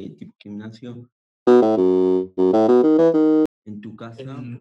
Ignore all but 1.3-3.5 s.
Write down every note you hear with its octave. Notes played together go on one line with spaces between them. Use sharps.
B2
A2
F#2
F#2
A2
B2
D#3
E3
D#3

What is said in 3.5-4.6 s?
en tu casa,